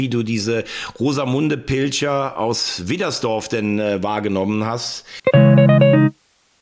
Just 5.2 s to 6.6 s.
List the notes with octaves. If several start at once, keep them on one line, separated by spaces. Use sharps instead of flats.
C5
C#3 E3 G#3 C#5
C#5
D#5
C#5
D#4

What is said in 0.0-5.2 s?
wie du diese Rosamunde Pilcher aus Widdersdorf denn äh, wahrgenommen hast.